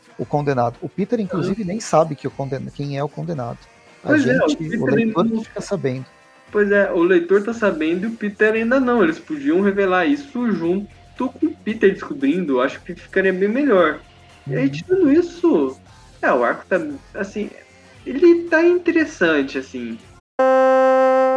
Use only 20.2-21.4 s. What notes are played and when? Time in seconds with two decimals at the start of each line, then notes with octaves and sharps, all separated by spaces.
20.39 C4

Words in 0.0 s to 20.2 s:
o condenado. O Peter, inclusive, nem sabe que o quem é o condenado. A pois gente, é, o, o leitor não fica sabendo. Pois é, o leitor tá sabendo e o Peter ainda não. Eles podiam revelar isso junto com o Peter descobrindo. Acho que ficaria bem melhor. Uhum. E aí, uhum. tirando isso, é, o arco tá. Assim, ele tá interessante, assim.